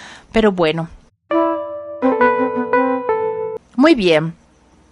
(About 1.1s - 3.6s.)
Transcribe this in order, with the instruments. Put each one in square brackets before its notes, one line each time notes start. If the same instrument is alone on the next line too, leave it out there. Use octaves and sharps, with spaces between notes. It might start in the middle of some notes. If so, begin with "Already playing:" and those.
[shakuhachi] E4 [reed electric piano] D5
[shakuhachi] C4 [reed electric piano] B4
[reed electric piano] A4
[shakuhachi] B3 [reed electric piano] B4
[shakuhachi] C4
B3
[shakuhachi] C4 [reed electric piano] B4
[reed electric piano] A4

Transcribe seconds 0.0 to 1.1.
Pero bueno,